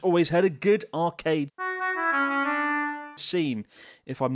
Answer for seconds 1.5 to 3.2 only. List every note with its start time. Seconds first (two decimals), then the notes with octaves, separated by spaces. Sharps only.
1.59 F#4
1.80 F#4
1.96 E4
2.12 C#4
2.29 C#4
2.45 D4